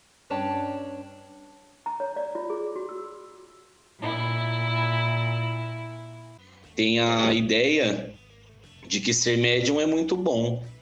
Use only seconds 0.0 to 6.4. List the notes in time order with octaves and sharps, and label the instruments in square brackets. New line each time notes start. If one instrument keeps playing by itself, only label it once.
[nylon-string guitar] G2 C#4 D4 C#5 G5 A5
[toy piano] A#5
C#5
D5
F4
G#4
F#4
E6
[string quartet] A#2 E4